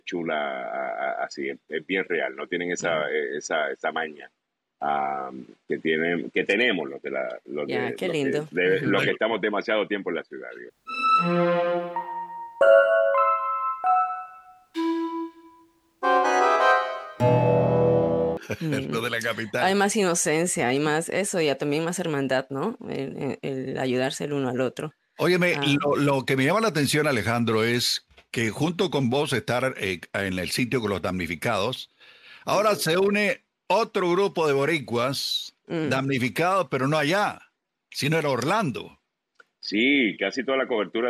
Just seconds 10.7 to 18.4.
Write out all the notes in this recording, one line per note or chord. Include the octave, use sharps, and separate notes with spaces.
E6
F3
A#5
C#5 E5 F6 F#6
C6 E6
F#5 E6
E4
C#4 F#4 G4 C5
C#4 D#4 F#4 B4 G#5 F#6
G4 G#4 B4 E5
C5 D#5 E5 F#5 G5
E2 G2 B2 E3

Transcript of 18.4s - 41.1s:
de la capital. Hay más inocencia hay más eso y también más hermandad no el, ayudarse el uno al otro. Óyeme ah. lo, lo, que me llama la atención Alejandro es que junto con vos estar eh, en el sitio con los damnificados ahora se une otro grupo de boricuas mm. damnificados, pero no allá, sino en Orlando. Sí, casi toda la cobertura